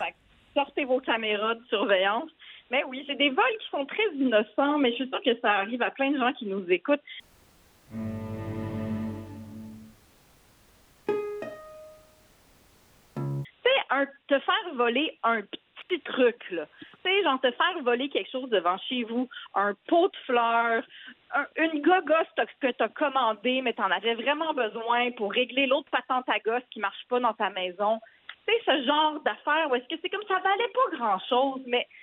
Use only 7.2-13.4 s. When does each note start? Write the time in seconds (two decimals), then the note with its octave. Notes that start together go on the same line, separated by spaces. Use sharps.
7.92 G1 A2 D4
11.09 G#4
11.42 D#5
13.17 C#2